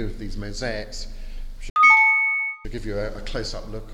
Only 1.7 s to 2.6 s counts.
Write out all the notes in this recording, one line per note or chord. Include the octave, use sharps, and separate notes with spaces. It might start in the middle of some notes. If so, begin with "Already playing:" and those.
D#6
C#7
A5
C#7